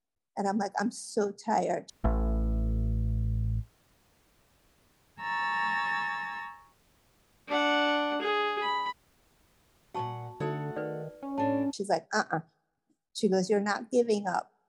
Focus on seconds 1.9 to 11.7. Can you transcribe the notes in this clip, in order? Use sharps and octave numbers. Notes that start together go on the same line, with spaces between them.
A1 A2
G#5 A#5 C#6 E6 A6
D4 F#5
G#4
B5
A#2 F3 F#4 F#5 A5 C#6
D3 A3 D#4 F#4 A4 F#5
D#3 B4 D5
C#4
A2 D4 A5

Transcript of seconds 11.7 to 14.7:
She's like, uh uh-uh. uh She goes, You're not giving up.